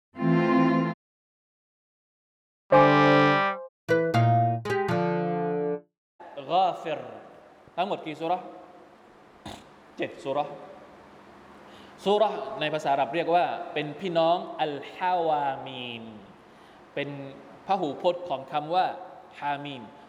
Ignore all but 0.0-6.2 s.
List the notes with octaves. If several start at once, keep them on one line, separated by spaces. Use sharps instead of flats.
E3 A3 C4 F4
D3 G3 C5 E5 G#5 D6
E3 B4
A#2 D#4 F5
G#3 G4
D3 F3